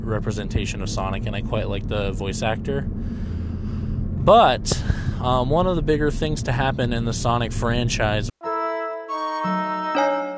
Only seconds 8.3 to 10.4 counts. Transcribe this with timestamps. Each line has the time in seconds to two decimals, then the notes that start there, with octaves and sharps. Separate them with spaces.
8.44 E4 A4 C5 A#5 E6
9.09 D#4 C#6
9.44 F#3 A3 E6
9.95 D4 C#5 G#5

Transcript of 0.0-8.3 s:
representation of Sonic, and I quite like the voice actor. But um, one of the bigger things to happen in the Sonic franchise